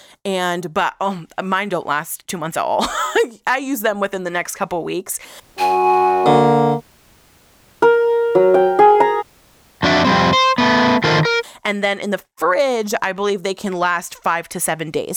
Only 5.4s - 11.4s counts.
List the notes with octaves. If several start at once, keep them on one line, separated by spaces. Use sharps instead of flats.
F#2 F#4 G#5
D3 A#3
A#4
F#3
G5
G#4
A#5
F2 D4 F#4 D5 E5
F2 G3 C4
C5
A3 B3
D#3 F4 A4 A#4 C5
A#4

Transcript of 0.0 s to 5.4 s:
And but oh, mine don't last two months at all. I use them within the next couple weeks,